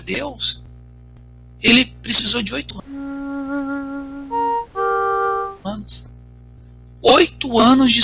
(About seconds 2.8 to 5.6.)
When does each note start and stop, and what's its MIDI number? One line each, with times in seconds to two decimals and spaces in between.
2.86 4.49 61
4.31 4.59 70
4.76 5.54 67
4.76 5.41 70